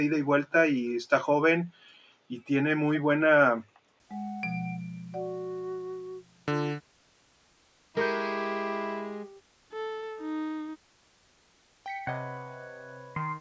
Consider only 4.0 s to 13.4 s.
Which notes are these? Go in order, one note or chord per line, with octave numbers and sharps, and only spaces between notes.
G#3 F#5
B2 F3 D7
F#4 D5 F#5
D3 F4
G#3 E4 G4 A#4 C#6 G6
A4
D#4
G5 B6 C#7
C3 B4 C#5 D#5 F#5
D#3 C6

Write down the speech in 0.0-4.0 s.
ida y vuelta y está joven y tiene muy buena...